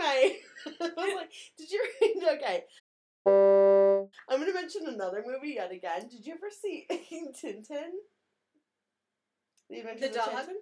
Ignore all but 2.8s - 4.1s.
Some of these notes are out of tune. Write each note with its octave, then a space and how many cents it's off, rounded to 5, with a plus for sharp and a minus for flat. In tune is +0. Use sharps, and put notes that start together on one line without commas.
G3 +5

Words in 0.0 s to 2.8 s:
my. I was like, did you? Okay,